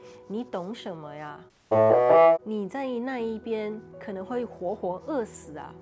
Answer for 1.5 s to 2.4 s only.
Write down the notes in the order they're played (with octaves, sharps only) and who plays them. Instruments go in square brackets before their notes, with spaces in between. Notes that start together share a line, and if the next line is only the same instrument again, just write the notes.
[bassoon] A2
B2
E3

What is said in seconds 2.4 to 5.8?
你在那一边可能会活活饿死啊！